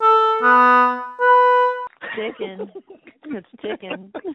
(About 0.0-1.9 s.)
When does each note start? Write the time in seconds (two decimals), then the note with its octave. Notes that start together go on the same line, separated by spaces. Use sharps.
0.02 A4
0.42 B3
1.20 B4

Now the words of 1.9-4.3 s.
Chicken. It's chicken.